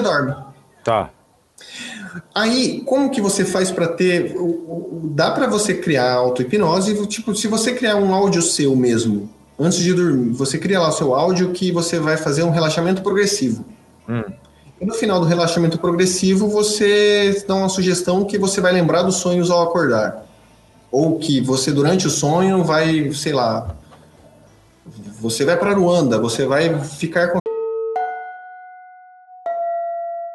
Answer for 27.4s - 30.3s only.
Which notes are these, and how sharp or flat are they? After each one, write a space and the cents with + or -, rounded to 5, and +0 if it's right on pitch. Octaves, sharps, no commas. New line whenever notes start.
A4 +35
F#5 -10
F5 -40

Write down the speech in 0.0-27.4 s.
dorme. Tá. Aí, como que você faz para ter. Dá para você criar auto-hipnose? Tipo, se você criar um áudio seu mesmo, antes de dormir, você cria lá o seu áudio que você vai fazer um relaxamento progressivo. Hum. E no final do relaxamento progressivo, você dá uma sugestão que você vai lembrar dos sonhos ao acordar. Ou que você, durante o sonho, vai, sei lá. Você vai para Ruanda, você vai ficar com